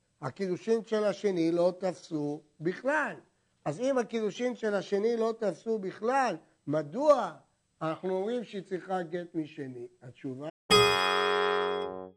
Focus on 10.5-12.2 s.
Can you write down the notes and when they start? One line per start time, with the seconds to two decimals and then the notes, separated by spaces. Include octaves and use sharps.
10.71 F#2 G#4